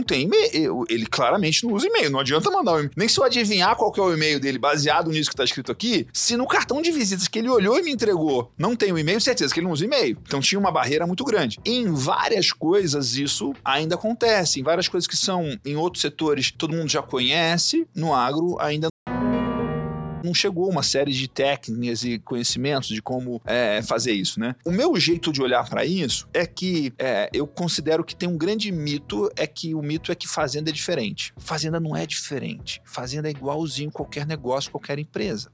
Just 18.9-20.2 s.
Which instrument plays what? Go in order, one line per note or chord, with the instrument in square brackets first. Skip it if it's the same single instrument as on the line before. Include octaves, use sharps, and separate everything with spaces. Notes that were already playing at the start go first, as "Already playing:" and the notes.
[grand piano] B1 A#2 F3 B3
G#3
A#3
A#3
F1 D#2 D#3 A#3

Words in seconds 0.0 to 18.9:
tem e-mail. Ele claramente não usa e-mail. Não adianta mandar um e-mail. Nem se eu adivinhar qual que é o e-mail dele baseado nisso que tá escrito aqui, se no cartão de visitas que ele olhou e me entregou não tem o e-mail, certeza que ele não usa e-mail. Então tinha uma barreira muito grande. Em várias coisas isso ainda acontece. Em várias coisas que são em outros setores todo mundo já conhece, no agro ainda